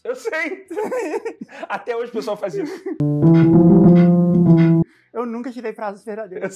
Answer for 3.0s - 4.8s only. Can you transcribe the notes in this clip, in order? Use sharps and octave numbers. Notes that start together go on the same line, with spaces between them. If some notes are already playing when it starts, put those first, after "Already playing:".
Already playing: D3
E3
E3
F3
G3
F3
F3
E3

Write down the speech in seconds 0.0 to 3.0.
eu sei. Até hoje o pessoal faz isso.